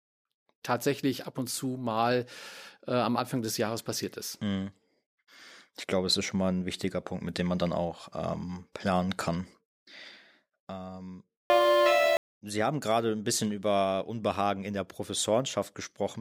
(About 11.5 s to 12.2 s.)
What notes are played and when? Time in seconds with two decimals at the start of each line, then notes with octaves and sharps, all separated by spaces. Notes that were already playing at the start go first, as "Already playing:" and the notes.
Already playing: F4 D5
11.86 E5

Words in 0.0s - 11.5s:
tatsächlich ab und zu mal äh, am Anfang des Jahres passiert ist. Mhm. Ich glaube, es ist schon mal ein wichtiger Punkt, mit dem man dann auch ähm, planen kann. Ähm,